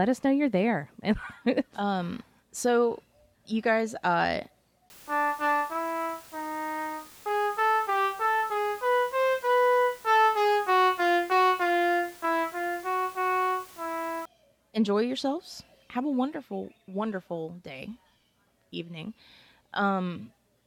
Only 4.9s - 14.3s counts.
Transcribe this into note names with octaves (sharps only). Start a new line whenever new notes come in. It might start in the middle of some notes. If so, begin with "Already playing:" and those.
D4
D4
E4
D#4
G#4
A4
G4
A4
G#4
B4
C5
B4
A4
G#4
F#4
F4
F#4
F4
E4
F4
F#4
F#4
E4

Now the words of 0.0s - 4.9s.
let us know you're there. Um so, you guys uh,